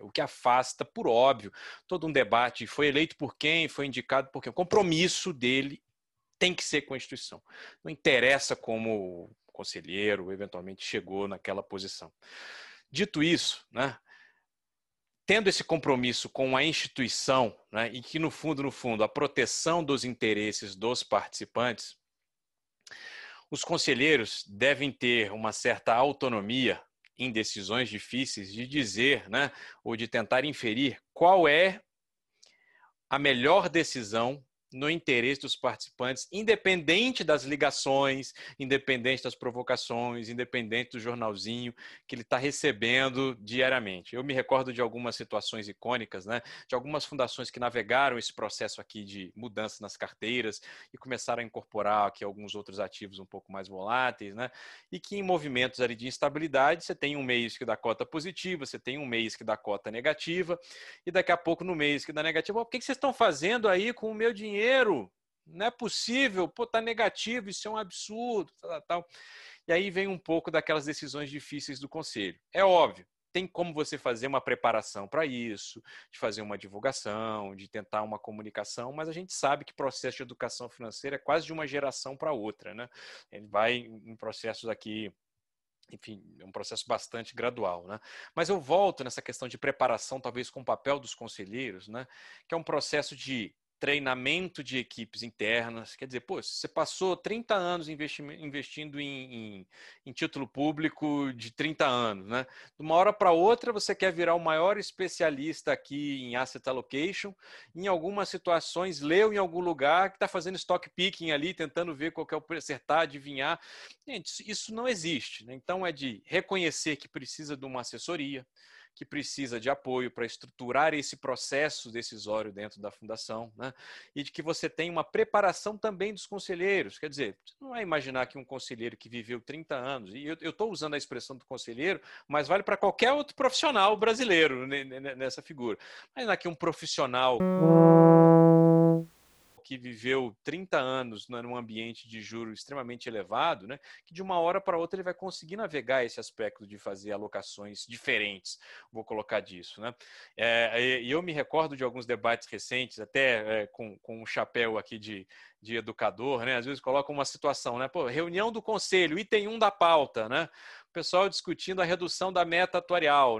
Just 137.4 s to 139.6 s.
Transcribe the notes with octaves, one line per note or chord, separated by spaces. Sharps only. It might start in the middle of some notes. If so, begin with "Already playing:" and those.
Already playing: F#3
E3